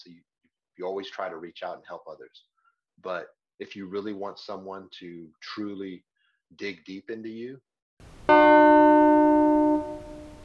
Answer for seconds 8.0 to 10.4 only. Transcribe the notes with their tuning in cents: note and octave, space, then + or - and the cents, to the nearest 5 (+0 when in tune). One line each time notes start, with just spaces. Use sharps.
D4 +45 F#4 -35